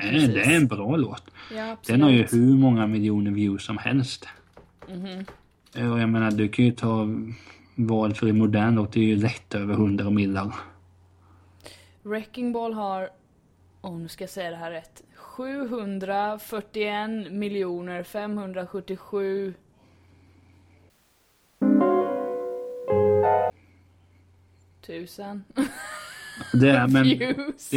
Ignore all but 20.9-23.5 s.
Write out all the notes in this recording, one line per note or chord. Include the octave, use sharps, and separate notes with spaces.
G#3 C4 D4
F#4 C#5 F5 C6
B4
G2 G#4 C5
B4 D#5 F5 F#5 A5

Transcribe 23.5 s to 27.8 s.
tusen Det är, men det